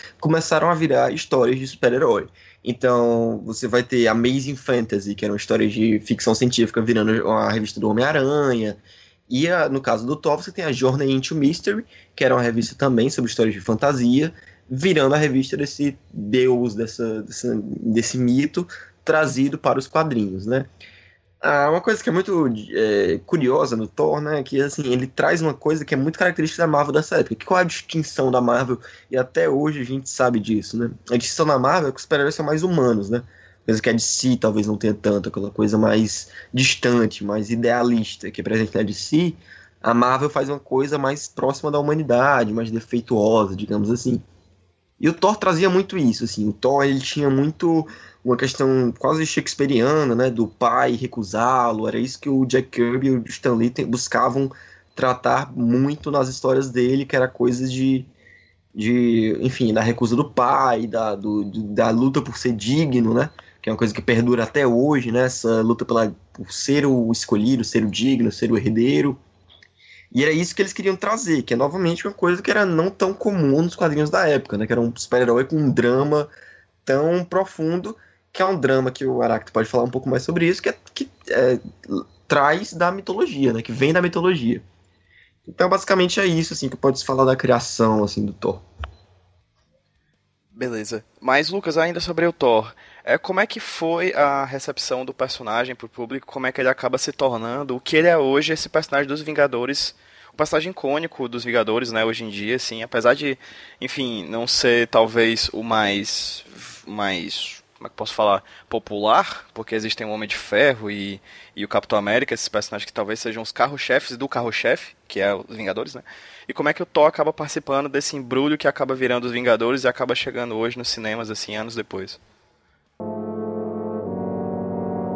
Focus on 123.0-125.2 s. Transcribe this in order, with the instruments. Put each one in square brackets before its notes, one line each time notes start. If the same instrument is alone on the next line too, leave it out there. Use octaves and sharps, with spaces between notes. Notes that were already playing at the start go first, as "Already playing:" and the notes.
Already playing: [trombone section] G#2 F3 A3
A1 G2 D3 F#3 A#3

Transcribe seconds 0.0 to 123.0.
começaram a virar histórias de super-herói. Então, você vai ter Amazing Fantasy, que eram histórias de ficção científica, virando uma revista do Homem-Aranha. E a, no caso do Thor, você tem a Journey into Mystery, que era uma revista também sobre histórias de fantasia, virando a revista desse deus, dessa, dessa desse mito, trazido para os quadrinhos, né? Ah, uma coisa que é muito é, curiosa no Thor, né, é que assim, ele traz uma coisa que é muito característica da Marvel dessa época. Qual é a distinção da Marvel? E até hoje a gente sabe disso, né? A distinção da Marvel é que os super-heróis são mais humanos, né? Coisa que a DC talvez não tenha tanto, aquela coisa mais distante, mais idealista, que é presente na DC. A Marvel faz uma coisa mais próxima da humanidade, mais defeituosa, digamos assim. E o Thor trazia muito isso, assim. O Thor, ele tinha muito uma questão quase shakespeariana, né, do pai recusá-lo, era isso que o Jack Kirby e o Stan Lee buscavam tratar muito nas histórias dele, que era coisas de, de enfim, da recusa do pai, da, do, da luta por ser digno, né, que é uma coisa que perdura até hoje, né, essa luta pela, por ser o escolhido, ser o digno, ser o herdeiro, e era isso que eles queriam trazer, que é novamente uma coisa que era não tão comum nos quadrinhos da época, né? Que era um super-herói com um drama tão profundo que é um drama que o Aracto pode falar um pouco mais sobre isso, que, é, que é, traz da mitologia, né? Que vem da mitologia. Então, basicamente é isso, assim, que pode se falar da criação, assim, do Thor. Beleza. Mas, Lucas, ainda sobre o Thor, é, como é que foi a recepção do personagem pro público? Como é que ele acaba se tornando o que ele é hoje, esse personagem dos Vingadores? O personagem icônico dos Vingadores, né, hoje em dia, assim, apesar de, enfim, não ser talvez o mais mais como é que posso falar, popular, porque existem o Homem de Ferro e, e o Capitão América, esses personagens que talvez sejam os carro-chefes do carro-chefe, que é os Vingadores, né? E como é que o Thor acaba participando desse embrulho que acaba virando os Vingadores e acaba chegando hoje nos cinemas, assim, anos depois?